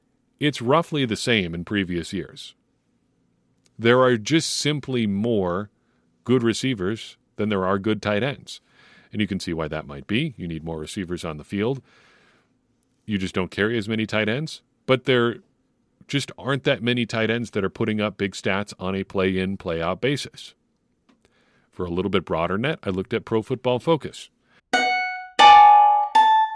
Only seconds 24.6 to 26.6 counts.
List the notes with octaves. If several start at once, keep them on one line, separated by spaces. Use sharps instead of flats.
F#5
D5 F#5 G#5 A5
A5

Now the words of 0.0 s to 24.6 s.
It's roughly the same in previous years. There are just simply more good receivers than there are good tight ends. And you can see why that might be. You need more receivers on the field. You just don't carry as many tight ends. But there just aren't that many tight ends that are putting up big stats on a play in, play out basis. For a little bit broader net, I looked at Pro Football Focus.